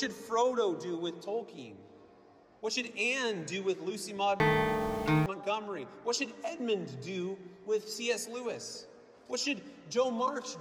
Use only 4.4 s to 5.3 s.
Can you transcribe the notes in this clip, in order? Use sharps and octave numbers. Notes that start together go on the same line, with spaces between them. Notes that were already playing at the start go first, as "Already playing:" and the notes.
Already playing: G2 D#3 A3
D#3